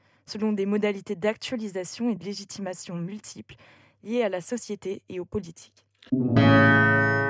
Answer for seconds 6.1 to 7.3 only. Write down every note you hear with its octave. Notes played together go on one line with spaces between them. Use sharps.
C3
B2
A#2
A1 A2 C#3